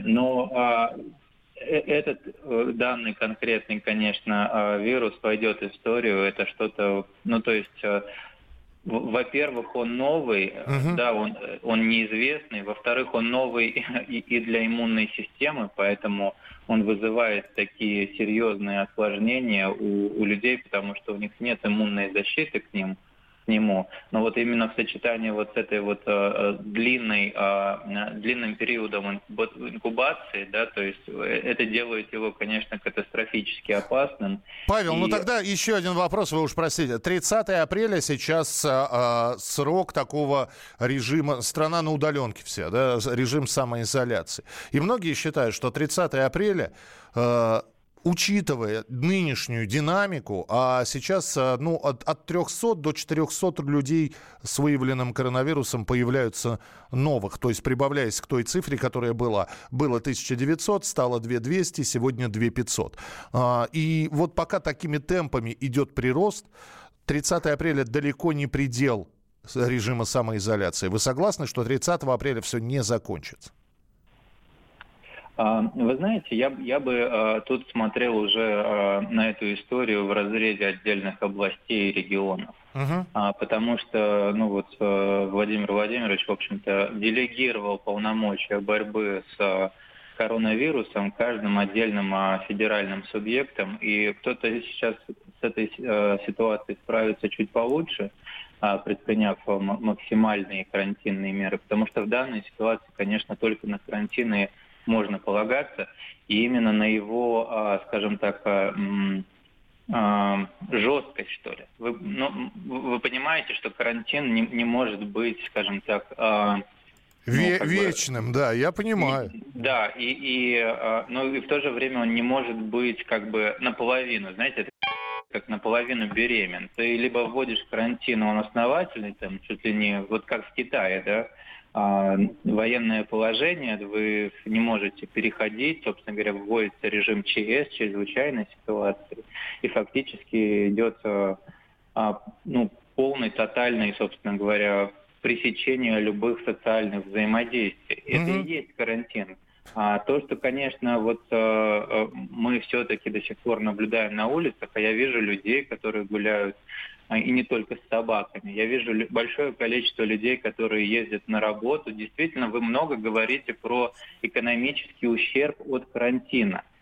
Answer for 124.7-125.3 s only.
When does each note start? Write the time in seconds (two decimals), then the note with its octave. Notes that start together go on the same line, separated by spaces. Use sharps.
124.83 G5
124.87 C#5
124.91 A4
124.95 B4